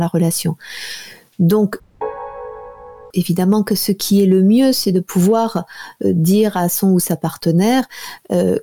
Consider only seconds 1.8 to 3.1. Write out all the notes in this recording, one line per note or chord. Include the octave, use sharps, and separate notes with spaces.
A4 B4 C#5 G5 G#5 A#5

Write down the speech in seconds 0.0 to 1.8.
la relation. Donc